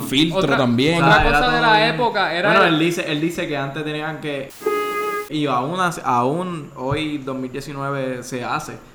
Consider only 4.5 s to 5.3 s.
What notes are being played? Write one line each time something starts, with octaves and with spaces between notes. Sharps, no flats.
G#4